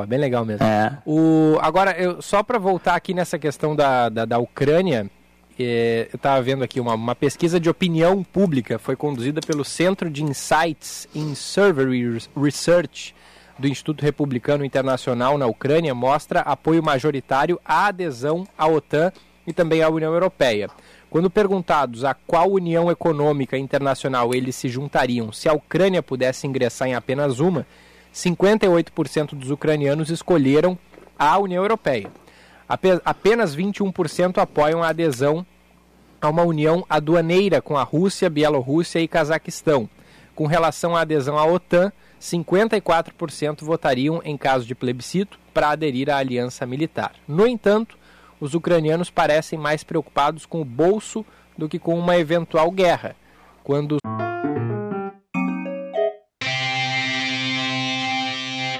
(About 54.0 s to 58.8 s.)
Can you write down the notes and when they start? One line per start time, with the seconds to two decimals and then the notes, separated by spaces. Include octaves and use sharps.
54.04 A2
54.19 F4
54.44 D3
54.56 A#2
54.70 G#3
54.91 G3
55.34 F#3 A#3 C4 D6 C#7 D#7
55.48 D#4
55.65 C#5
55.94 G#4 D#5 E5 F#5
56.42 C4 G4